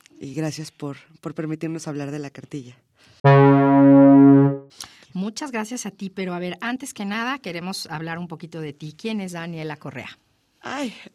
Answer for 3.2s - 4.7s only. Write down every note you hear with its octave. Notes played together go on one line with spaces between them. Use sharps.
C#3